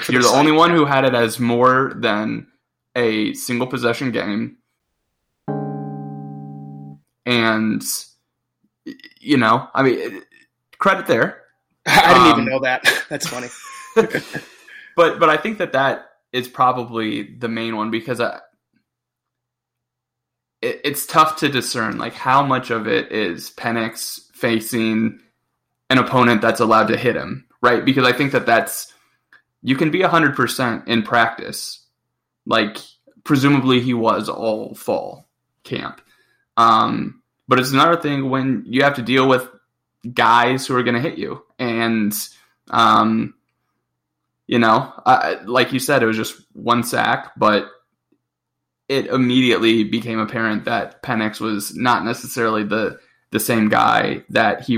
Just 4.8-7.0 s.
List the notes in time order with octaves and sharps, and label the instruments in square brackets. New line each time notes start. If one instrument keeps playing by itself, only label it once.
[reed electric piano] D3 G#3 C#4 G5